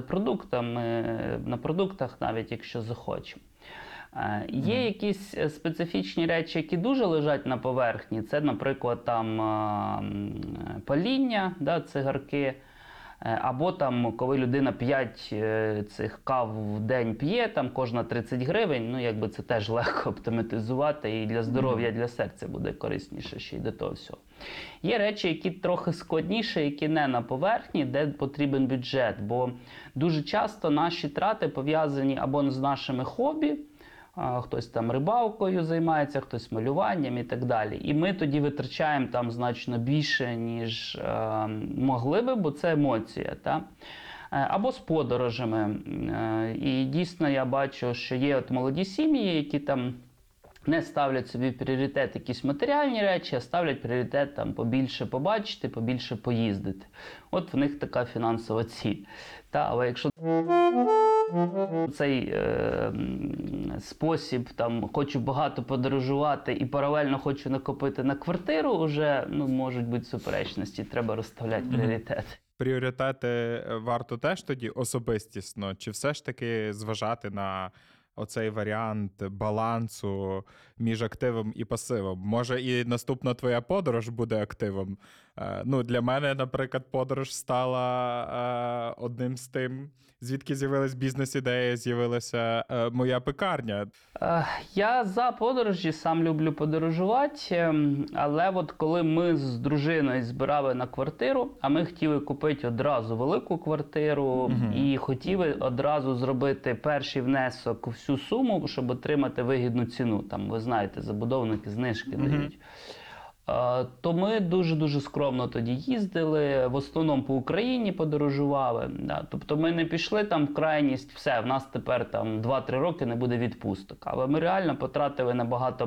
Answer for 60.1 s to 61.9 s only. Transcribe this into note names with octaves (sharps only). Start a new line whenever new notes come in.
E3
F4
B3
A4
F3
G3
E3